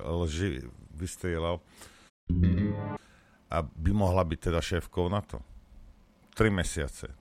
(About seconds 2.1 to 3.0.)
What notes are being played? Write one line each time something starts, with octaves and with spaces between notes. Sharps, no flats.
F2
G2
G#2 D3 G#3 D4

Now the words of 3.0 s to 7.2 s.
a by mohla byť teda šéfkou na to. Tri mesiace.